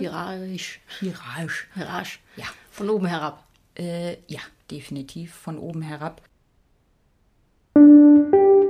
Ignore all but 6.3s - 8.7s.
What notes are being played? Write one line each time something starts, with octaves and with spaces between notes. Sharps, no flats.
D4
G4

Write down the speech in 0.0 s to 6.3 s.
Hierarchisch. Hierarchisch. Hierarchisch. Ja. Von oben herab. Äh, ja, definitiv von oben herab.